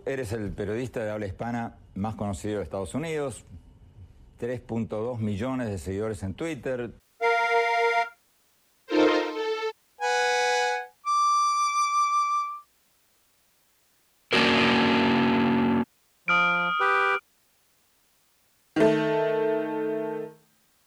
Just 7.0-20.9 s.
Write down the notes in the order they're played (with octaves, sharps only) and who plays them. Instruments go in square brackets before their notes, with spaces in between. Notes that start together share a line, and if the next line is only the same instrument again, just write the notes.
[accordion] A#4 F5
[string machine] D#4 F4 A4 A#4 C5
A4
[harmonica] B4 F#5 G#5
D6
[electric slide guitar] A#3 C#4 D4 E4 F#4 A#4
[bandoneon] F3 [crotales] D#6 F6 D7
[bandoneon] G4 B4
[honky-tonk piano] D#3 A3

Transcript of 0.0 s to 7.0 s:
eres el periodista de habla hispana más conocido de Estados Unidos. 3.2 millones de seguidores en Twitter,